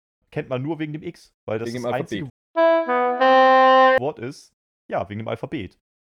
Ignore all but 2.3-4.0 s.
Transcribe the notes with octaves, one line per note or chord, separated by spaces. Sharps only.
E4
B3
C4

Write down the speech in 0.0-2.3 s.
kennt man nur wegen dem X, weil das das einzige.